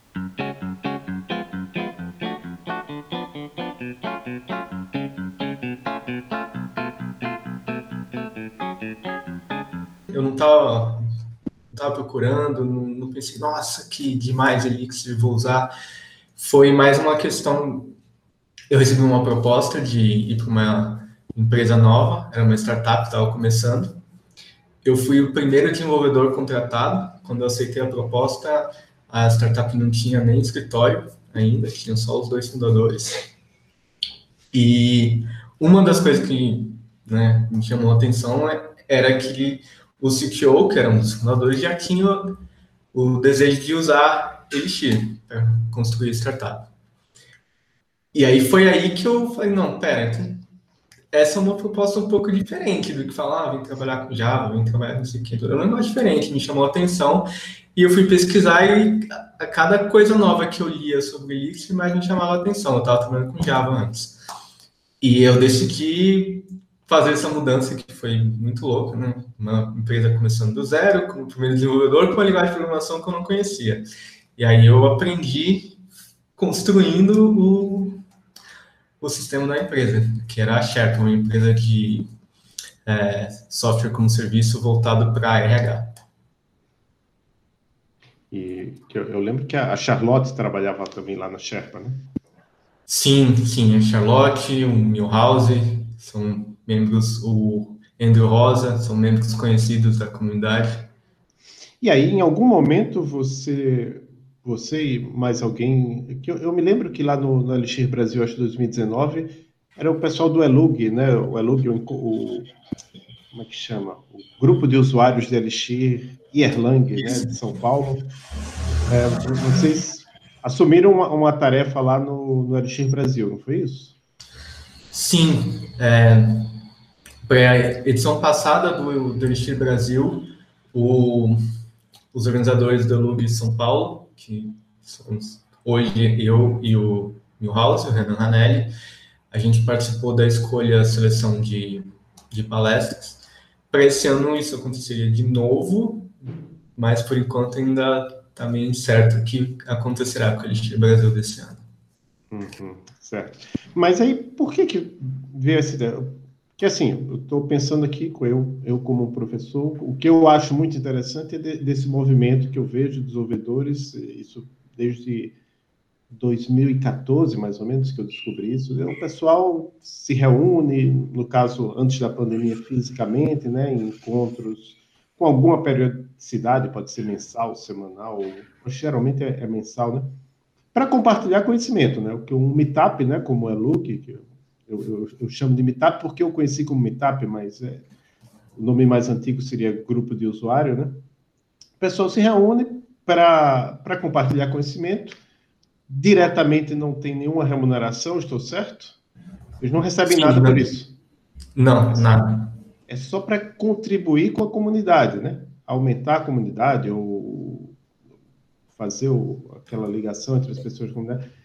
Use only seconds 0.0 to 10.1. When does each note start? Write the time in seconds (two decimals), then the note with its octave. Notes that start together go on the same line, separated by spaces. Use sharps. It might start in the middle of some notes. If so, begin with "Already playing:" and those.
0.16 F#2
0.39 C#3 G#3 C#4 F#4
0.62 F#2
0.84 C#3 G#3 C#4 F#4
1.08 F#2
1.30 F3 G#3 B3 F4
1.53 F#2
1.76 F3 G#3 B3 F4
1.99 F2
2.21 F3 A3 D4 F#4
2.44 F2
2.67 F3 A3 D4 F#4
2.89 D3
3.12 F3 B3 D4
3.35 D3
3.58 F3 B3 D4
3.81 B2
4.03 F#3 A3 C#4 F4
4.26 B2
4.49 F#3 A3 C#4 F4
4.72 F#2
4.94 C#3 G#3 C#4
5.18 F#2
5.40 C#3 G#3 C#4
5.63 B2
5.86 A3 C#4 F4
6.08 B2
6.31 A3 C#4 F4
6.55 B1
6.77 B2 A3 F4
7.00 B1
7.22 B2 A3 F4
7.46 B1
7.68 B2 A3
7.91 B1
8.14 B2 A3
8.36 A2
8.60 F#3 C#4 G#4
8.82 A2
9.05 F#3 C#4 G#4
9.27 F2
9.50 C#3 G#3 D4 G#4
9.73 F2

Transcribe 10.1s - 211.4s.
Eu não estava tava procurando, não, não, pensei, nossa, que demais Elixir, vou usar. Foi mais uma questão. Eu recebi uma proposta de ir para uma empresa nova, era uma startup, estava começando. Eu fui o primeiro desenvolvedor contratado. Quando eu aceitei a proposta, a startup não tinha nem escritório ainda, tinham só os dois fundadores. E uma das coisas que né, me chamou a atenção é, era que o CTO, que era um dos fundadores, já tinha o desejo de usar Elixir para construir startup. E aí foi aí que eu falei, não, pera, essa é uma proposta um pouco diferente do que falar, ah, vem trabalhar com Java, vem trabalhar com aqui. É um negócio diferente, me chamou a atenção. E eu fui pesquisar e a cada coisa nova que eu lia sobre Elixir, mais me chamava a atenção. Eu estava trabalhando com Java antes. E eu decidi fazer essa mudança que foi muito louca, né? Uma empresa começando do zero, como primeiro desenvolvedor, com uma linguagem de programação que eu não conhecia. E aí eu aprendi construindo o, o sistema da empresa, que era a Sharp, uma empresa de é, software como serviço voltado para RH. E eu, eu, lembro que a Charlotte trabalhava também lá na Sherpa, né? Sim, sim, a Charlotte, o Milhouse, são membros, o Andrew Rosa, são membros conhecidos da comunidade. E aí, em algum momento, você, você e mais alguém, que eu, eu me lembro que lá no, no Elixir Brasil, acho que 2019, era o pessoal do Elug, né? O Elug, o, o, como é que chama? O grupo de usuários de Elixir Erlang, né, de São Paulo. É, vocês assumiram uma, uma tarefa lá no, no Elixir Brasil, não foi isso? Sim. É, para a edição passada do, do Elixir Brasil, o, os organizadores do Lug São Paulo, que somos hoje eu e o Milhouse, o Renan Ranelli, a gente participou da escolha, seleção de, de palestras. Para esse ano isso aconteceria de novo, mas por enquanto ainda está meio incerto o que acontecerá com o Elixir Brasil desse ano. Uhum, certo. Mas aí, por que que veio essa ideia? Que assim, eu estou pensando aqui, eu, eu como professor, o que eu acho muito interessante é de, desse movimento que eu vejo de desenvolvedores, isso desde 2014, mais ou menos, que eu descobri isso. O pessoal se reúne, no caso, antes da pandemia, fisicamente, né, em encontros com alguma periodicidade, pode ser mensal, semanal, ou, geralmente é, é, mensal, né? Para compartilhar conhecimento, né? O que um meetup, né? Como é Luke, que eu, eu, eu, chamo de meetup porque eu conheci como meetup, mas é, o nome mais antigo seria grupo de usuário, né? O pessoal se reúne para compartilhar conhecimento. Diretamente não tem nenhuma remuneração, estou certo? Eles não recebem Sim, nada não. por isso. Não, nada é só para contribuir com a comunidade, né? Aumentar a comunidade ou fazer o, aquela ligação entre as pessoas da comunidade.